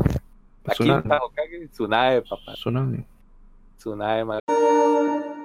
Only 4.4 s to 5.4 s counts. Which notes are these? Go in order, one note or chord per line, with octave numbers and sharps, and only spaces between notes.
D4 A#4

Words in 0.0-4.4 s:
Aquí está Hokage, Tsunade, papá. Tsunade. Tsunade, man.